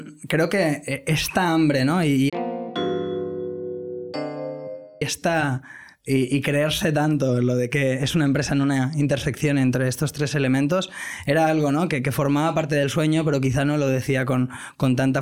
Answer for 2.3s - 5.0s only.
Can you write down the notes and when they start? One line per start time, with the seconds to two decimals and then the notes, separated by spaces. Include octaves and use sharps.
2.33 F3 A#3 B3
2.76 E2 G2 F4 F#4 B4
4.14 D3 C4 D4 C5 D#5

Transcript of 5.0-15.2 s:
esta y, creerse tanto lo de que es una empresa en una intersección entre estos tres elementos, era algo ¿no? que, que formaba parte del sueño, pero quizá no lo decía con, con tanta